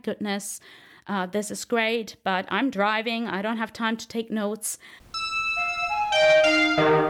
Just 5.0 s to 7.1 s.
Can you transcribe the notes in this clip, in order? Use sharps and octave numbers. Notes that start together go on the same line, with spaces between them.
E6
F5
G#5
D#5 G5
D#4 F5
D#3 G4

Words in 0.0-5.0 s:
goodness, uh, this is great, but I'm driving, I don't have time to take notes.